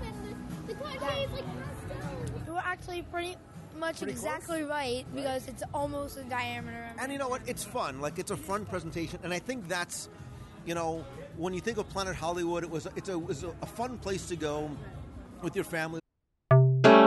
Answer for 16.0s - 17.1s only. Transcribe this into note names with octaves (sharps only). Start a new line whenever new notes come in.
C3
G3 A3 C#4